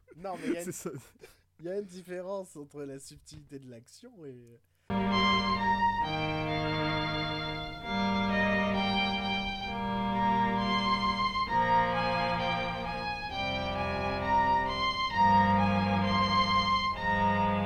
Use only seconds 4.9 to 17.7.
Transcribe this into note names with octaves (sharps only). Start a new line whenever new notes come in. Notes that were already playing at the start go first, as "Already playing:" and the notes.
Already playing: G#2 G3 A#3
C6
A#5
G#2 D#3 A#3 G5
F5
G#2 G3 A#3 F5
D#5
G5
G5
A#2 G3 A#3
A#5
C6
A#2 F3 A#3 A#5
G#5
G5
G#5
F2 C3 G3 G5
G#5
A#5
C6
G2 F3 A#3 A#5
G#5
C6
G2 F3 G#3 A#5